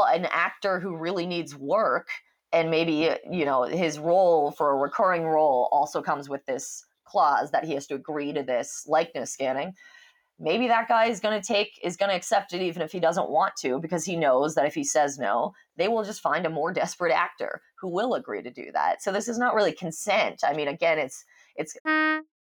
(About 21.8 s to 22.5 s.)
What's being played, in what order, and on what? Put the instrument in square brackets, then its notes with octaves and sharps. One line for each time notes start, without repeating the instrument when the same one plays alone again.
[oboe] D#4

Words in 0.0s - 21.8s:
an actor who really needs work and maybe you know his role for a recurring role also comes with this clause that he has to agree to this likeness scanning. Maybe that guy is going to take is going to accept it even if he doesn't want to because he knows that if he says no they will just find a more desperate actor who will agree to do that. So this is not really consent. I mean again it's it's